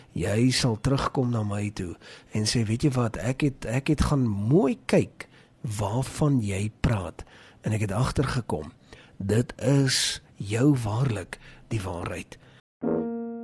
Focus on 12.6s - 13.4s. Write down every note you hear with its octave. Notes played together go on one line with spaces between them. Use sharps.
E2 A#3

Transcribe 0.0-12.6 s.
jy sal terugkom na my toe en sê weet jy wat ek het ek het gaan mooi kyk waarvan jy praat. En ek het agtergekom dit is jou waarlik die waarheid.